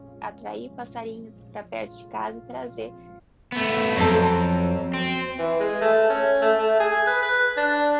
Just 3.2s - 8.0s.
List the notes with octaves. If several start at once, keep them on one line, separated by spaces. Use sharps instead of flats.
A3 B3
F2 F#3 C4 A4
C4
E3
G#3
A3
C#4
A3
A3
G#4
B4
B4
D4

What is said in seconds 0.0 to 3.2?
atrair passarinhos para perto de casa e trazer